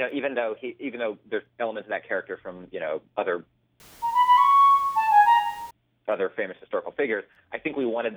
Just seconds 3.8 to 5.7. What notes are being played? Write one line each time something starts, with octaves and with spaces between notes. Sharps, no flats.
A#5
B5
B5
C#6
A5
G#5
A#5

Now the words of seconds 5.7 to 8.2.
other famous historical figures, I think we wanted